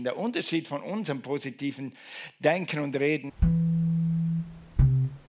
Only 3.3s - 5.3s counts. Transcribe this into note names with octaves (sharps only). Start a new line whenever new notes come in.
E3
C3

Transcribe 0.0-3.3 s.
Der Unterschied von unserem positiven Denken und Reden